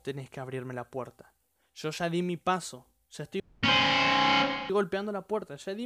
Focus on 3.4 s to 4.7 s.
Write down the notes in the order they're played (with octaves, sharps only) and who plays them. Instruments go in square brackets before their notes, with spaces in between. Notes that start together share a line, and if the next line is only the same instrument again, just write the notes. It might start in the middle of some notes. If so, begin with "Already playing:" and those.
[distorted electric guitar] C#4 C5